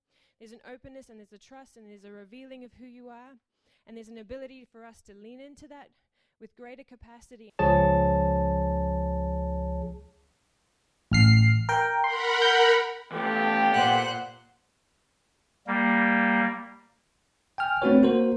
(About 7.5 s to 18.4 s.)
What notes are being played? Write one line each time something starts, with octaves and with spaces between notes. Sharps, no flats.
C#2 F3 G#4 C#5 A5
A1 F6 C7
A#4 G5
A#4 F#5 B5 C6
G6
E3 A3 B3 F4 G4 A4 G5
A#2 C5 F#5 F#6
G3 A#3
G5 G#5 F6
A3 C4 D4 F#4 B4 C#5
A#3 F#4 A#4 C5